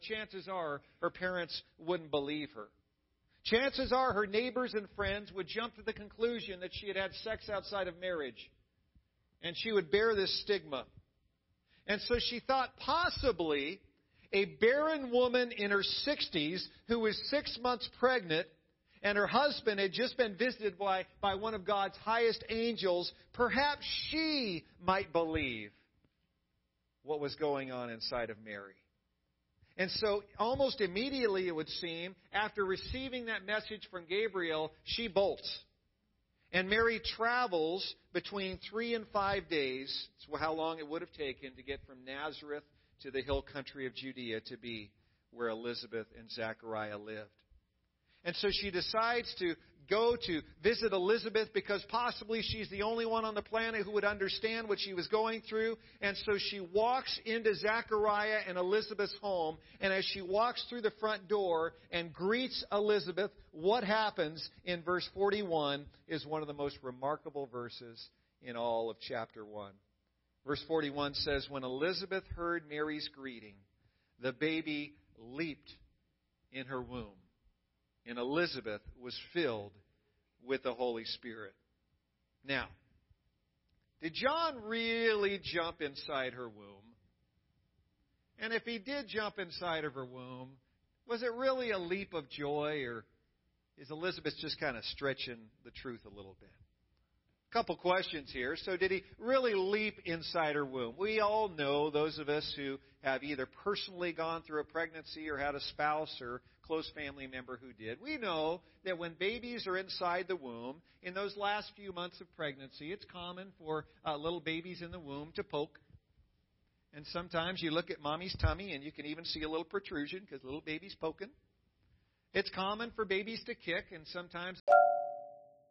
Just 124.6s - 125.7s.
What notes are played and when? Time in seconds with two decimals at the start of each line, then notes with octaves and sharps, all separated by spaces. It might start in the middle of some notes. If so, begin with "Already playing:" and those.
124.68 D5 F5 F#5 F6